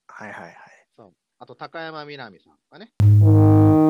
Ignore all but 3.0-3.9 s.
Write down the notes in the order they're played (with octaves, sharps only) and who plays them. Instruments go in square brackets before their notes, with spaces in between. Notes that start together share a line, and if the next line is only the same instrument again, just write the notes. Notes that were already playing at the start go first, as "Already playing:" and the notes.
Already playing: [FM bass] G#2
[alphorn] D#3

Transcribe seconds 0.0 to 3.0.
はいはいはい。そう。あと、高山みなみさんとかね。